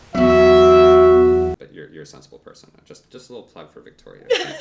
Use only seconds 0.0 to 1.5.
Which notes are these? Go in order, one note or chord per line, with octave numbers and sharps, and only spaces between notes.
E2 F#3 B3 F#4 E5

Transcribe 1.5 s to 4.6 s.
But you're, you're a sensible person. Just, just a little plug for Victoria.